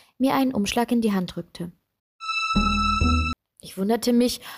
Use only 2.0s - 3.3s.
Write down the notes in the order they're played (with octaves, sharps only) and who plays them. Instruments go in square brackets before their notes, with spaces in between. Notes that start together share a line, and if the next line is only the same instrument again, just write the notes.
[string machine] E6
[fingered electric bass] D#1 G#3
D#2 B3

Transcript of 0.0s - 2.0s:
mir einen Umschlag in die Hand drückte.